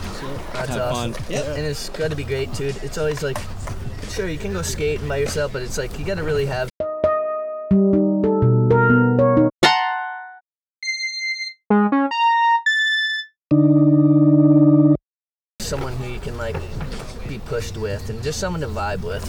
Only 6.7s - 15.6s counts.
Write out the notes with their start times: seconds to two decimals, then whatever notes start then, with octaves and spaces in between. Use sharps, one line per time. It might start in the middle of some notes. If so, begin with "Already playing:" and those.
6.80 D#5
7.04 D#5
7.71 G3
7.93 D#4
8.24 A4
8.42 B2
8.71 A#4
8.90 B3
9.19 C#5
9.37 D#4
9.63 F#5 A5 A#5 C6
10.83 C7
11.70 G#3
11.92 C#4
12.11 A#5
12.66 A6
13.51 D3 D4 D#4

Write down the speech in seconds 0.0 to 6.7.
So, That's Have awesome. fun. Yep. And it's got to be great too. It's always like, sure, you can go skating by yourself, but it's like you got to really have